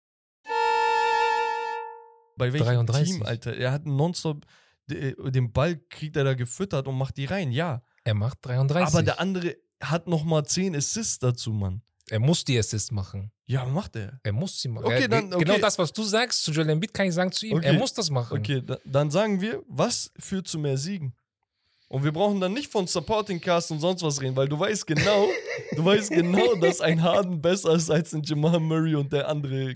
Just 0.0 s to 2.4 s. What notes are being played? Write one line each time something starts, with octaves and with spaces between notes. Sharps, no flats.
A#4 A5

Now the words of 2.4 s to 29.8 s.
Bei welchem 33. Team, Alter? Er hat nonstop den Ball kriegt er da gefüttert und macht die rein, ja. Er macht 33. Aber der andere hat noch mal 10 Assists dazu, Mann. er muss die Assists machen. Ja, macht er. Er muss sie machen. Okay, dann- okay. Genau das, was du sagst zu Joel Embiid, kann ich sagen zu ihm. Okay. Er muss das machen. Okay, da, dann sagen wir, was führt zu mehr Siegen? Und wir brauchen dann nicht von Supporting Cast und sonst was reden, weil du weißt genau, du weißt genau, dass ein Harden besser ist als ein Jamal Murray und der andere